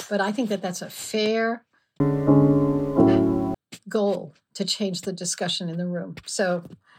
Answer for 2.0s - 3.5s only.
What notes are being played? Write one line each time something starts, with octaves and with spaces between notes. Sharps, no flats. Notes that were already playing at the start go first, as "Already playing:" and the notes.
Already playing: D3 G#3 C#4
D3 G#3 C#4
A2 F#3 C#4 E4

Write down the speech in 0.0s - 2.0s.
But I think that that's a fair